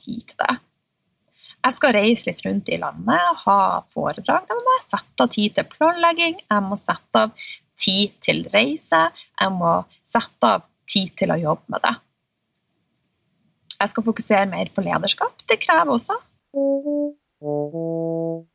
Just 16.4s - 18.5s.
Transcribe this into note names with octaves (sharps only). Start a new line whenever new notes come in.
C#4
D4
D3
E3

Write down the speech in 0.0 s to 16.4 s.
tid til det. Jeg skal reise litt rundt i landet, ha foredrag. Da må jeg sette av tid til planlegging, jeg må sette av tid til reise, jeg må sette av tid til å jobbe med det. Jeg skal fokusere mer på lederskap. Det krever også